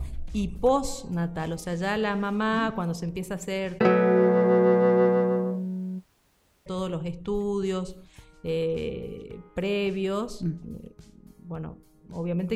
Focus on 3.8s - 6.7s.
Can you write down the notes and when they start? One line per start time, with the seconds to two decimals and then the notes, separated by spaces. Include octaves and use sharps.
3.81 B2 F#3 A3